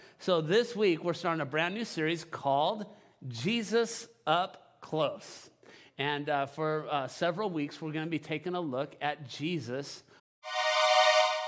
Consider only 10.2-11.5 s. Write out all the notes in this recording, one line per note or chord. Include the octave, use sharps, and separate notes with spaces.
D#5 F#5 A#5 C6 D6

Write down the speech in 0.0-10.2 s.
So this week, we're starting a brand new series called Jesus Up close. And uh, for uh, several weeks, we're going to be taking a look at Jesus